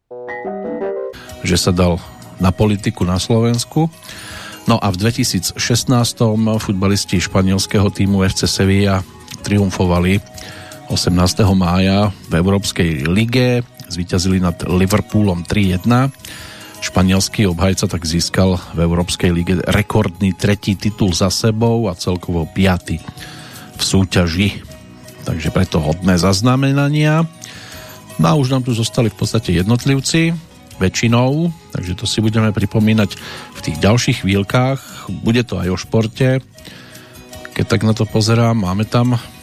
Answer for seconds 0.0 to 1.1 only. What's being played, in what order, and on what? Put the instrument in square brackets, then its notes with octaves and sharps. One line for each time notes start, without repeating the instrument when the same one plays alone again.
[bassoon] B2
[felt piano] G#5 A#6 B6
G3 D#5 F#5
[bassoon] E3 [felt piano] A3 A#3 D4
[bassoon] G3 [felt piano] G4 A#4 D5
[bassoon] C5